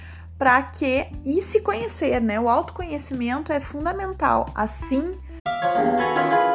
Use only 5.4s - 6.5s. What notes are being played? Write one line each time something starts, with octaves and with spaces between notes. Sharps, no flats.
E5 F5 D6
F3 C#5
E2 G2 A#3
F#4 A4 B4 G#5 A#5 C#6
D#3 C#4 E4 F4 E5 F#5
E4 F4 G#4 B4 B5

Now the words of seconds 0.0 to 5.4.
para que e se conhecer, né? O autoconhecimento é fundamental. Assim,